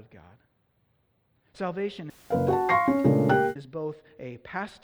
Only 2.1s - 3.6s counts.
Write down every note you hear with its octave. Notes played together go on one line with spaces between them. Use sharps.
F#1 B4 F5
F#4 F#5 A5
F5 C6 C#6 A#6 C7
C#4
A#2 C#3 G#3 A3 D4
A#3 G4 G5 F#6